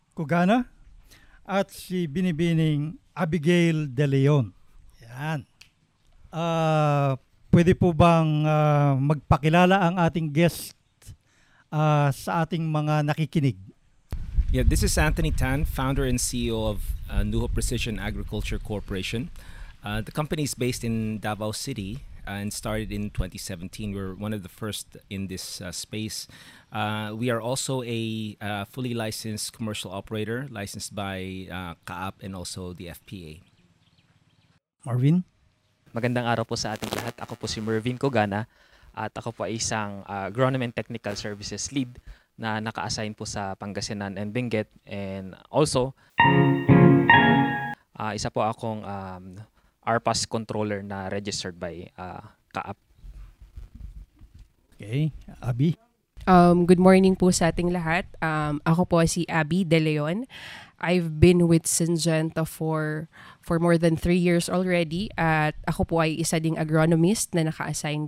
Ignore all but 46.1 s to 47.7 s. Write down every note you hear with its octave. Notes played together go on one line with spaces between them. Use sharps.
A#5
C#3 F3
C#3 F3 A#3 C#4
A#5
C#3 E3 A#3 G#5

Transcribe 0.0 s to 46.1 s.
Cugana at si Binibining Abigail De Leon. Yan. Uh, pwede po bang uh, magpakilala ang ating guest uh, sa ating mga nakikinig? Yeah, this is Anthony Tan, founder and CEO of uh, Nuho Precision Agriculture Corporation. Uh, the company is based in Davao City and started in 2017. We're one of the first in this uh, space. Uh, we are also a fully licensed commercial operator, licensed by CAAP and also the FPA. Marvin? Magandang araw po sa ating lahat. Ako po si Mervin Cogana at ako po ay isang uh, Agronomy and Technical Services Lead na naka-assign po sa Pangasinan and Benguet and also